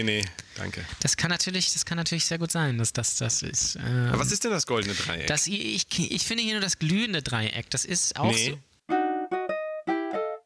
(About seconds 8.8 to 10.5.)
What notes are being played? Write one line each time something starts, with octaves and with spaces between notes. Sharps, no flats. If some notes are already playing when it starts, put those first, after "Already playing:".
D4 D#4 F#4
F#4 D#5
D#5
E4 G4 G5
A4 D#5 F5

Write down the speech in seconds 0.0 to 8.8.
nee, danke. Das kann natürlich, das kann natürlich sehr gut sein, dass das das ist. Ähm, Aber was ist denn das goldene Dreieck? das, ich, ich finde hier nur das glühende Dreieck. Das ist auch Nee, so.